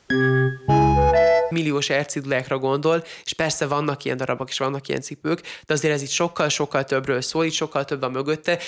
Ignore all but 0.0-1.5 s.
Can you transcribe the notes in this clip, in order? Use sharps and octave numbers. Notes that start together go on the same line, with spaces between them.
C3 G4 G#6
C#2 G#3 E4 G#5
B4
E5 A5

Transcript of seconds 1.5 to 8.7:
milliós ercidulákra gondol, és persze vannak ilyen darabok, és vannak ilyen cipők, de azért ez itt sokkal-sokkal többről szól, itt sokkal több a mögötte,